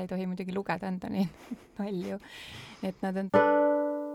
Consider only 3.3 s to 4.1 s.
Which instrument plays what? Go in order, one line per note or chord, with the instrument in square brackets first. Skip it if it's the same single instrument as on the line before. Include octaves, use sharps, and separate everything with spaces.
[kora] D4 A4 B4